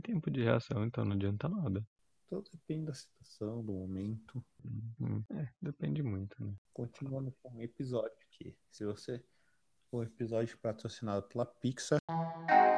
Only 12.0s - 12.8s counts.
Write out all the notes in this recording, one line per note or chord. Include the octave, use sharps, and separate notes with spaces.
E3
G#3 C4 D#4 F#4